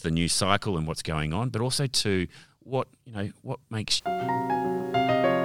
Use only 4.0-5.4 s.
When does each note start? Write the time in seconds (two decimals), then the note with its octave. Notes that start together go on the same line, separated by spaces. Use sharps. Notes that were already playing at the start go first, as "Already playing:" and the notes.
4.06 F#3 F5
4.20 C3
4.29 A#5
4.35 C3
4.50 F#3 G#5
4.64 F#3
4.80 F#3
4.94 C3 F5
5.09 C3 D#5
5.24 F3 C#5